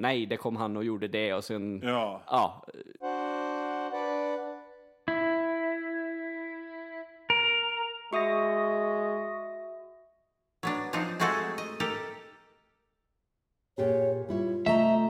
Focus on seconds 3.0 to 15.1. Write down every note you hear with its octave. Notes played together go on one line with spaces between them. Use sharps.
D4 F#4 C5 F#5
D4 B4 D5 F#5
E4
A#4
G#3 F#4 E5 C#6 D#6 A#6
F#3 B3 D4
F3 C4 D4 D#4 C5
G#3 A3 C4 F#4 G#4 A4
D#5
G4 A4 A#4
A#2 G4 G#4 C#5
G3 E4 F4 C#5
C3 A3 D#5 E5 A#5